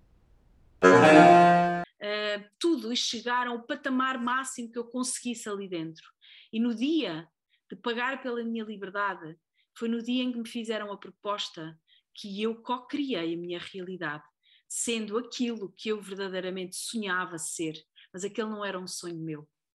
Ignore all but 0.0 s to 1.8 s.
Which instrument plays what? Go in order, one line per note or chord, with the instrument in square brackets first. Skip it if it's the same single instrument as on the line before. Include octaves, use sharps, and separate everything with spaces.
[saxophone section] F#2
B2
D#3
F3